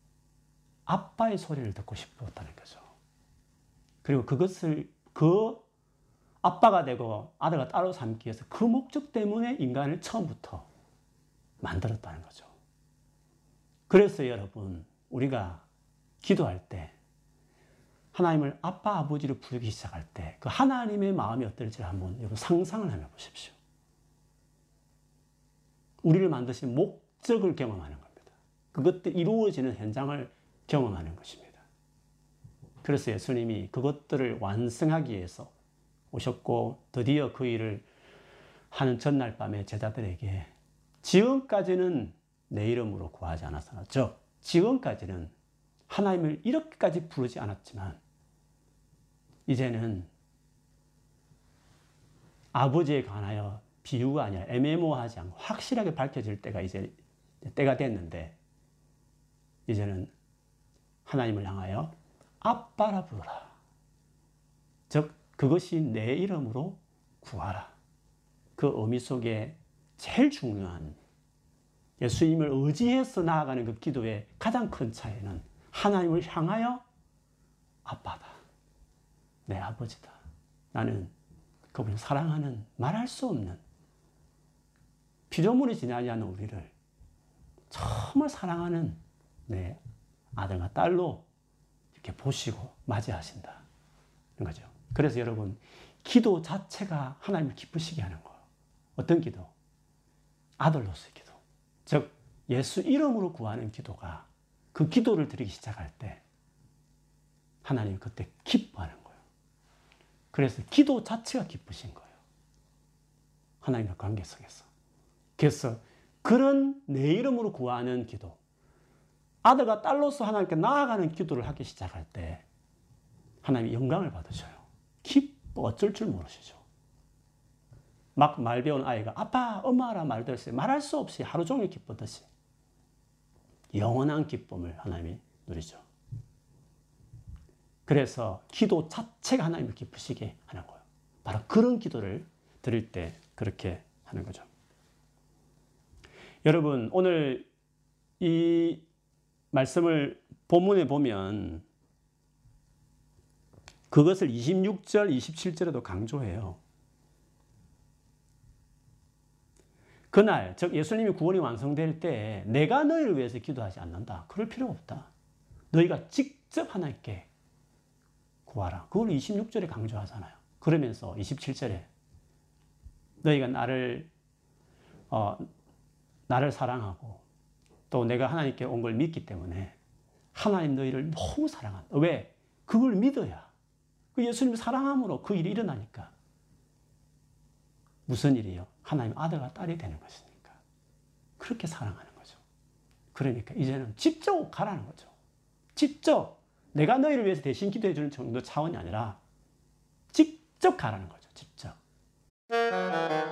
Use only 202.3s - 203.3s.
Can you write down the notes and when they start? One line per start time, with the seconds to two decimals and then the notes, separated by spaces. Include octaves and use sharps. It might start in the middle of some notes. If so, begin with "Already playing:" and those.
202.52 A#3
202.71 F#3
202.91 E3
203.09 D#3